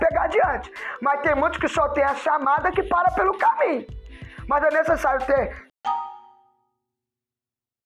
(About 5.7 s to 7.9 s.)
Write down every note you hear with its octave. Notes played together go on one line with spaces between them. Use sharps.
G5 G#5 A#5 D#6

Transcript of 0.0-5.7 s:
pegar adiante. Mas tem muitos que só tem a chamada que para pelo caminho. Mas é necessário ter